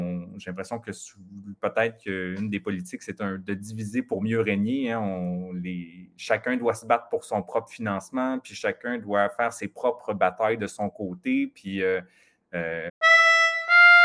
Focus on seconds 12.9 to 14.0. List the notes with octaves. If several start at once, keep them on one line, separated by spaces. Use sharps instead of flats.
E5
F5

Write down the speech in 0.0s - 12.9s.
j'ai l'impression que peut-être qu'une des politiques, c'est de diviser pour mieux régner. Hein. chacun doit se battre pour son propre financement, puis chacun doit faire ses propres batailles de son côté. Puis, euh,